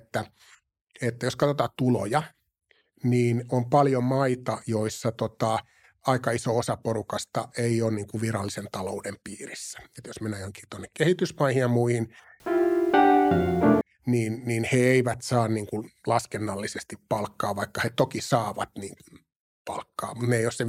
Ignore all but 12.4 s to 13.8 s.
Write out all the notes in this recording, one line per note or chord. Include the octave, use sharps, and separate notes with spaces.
E4 F4 G4
D4 G4 F#5 G#5
F2 F#4 F5
B2 A3 C#4 D4 E4 A#4